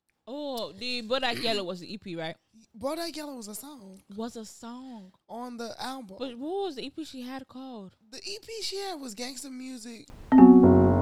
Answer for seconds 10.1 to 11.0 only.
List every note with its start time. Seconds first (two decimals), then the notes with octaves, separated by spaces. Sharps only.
10.32 C4
10.38 F#3 B3
10.63 F#1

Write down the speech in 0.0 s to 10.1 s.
Oh, the Bodak Yellow was the EP, right? Bodak Yellow was a song Was a song. on the album. But what was the EP she had called? the EP she had was gangster music.